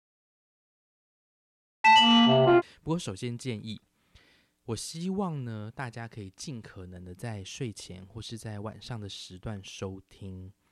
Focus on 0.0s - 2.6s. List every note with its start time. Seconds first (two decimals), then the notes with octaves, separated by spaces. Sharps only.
1.84 A5 B6 E7
1.96 A#3 F#7
2.27 C3
2.47 F4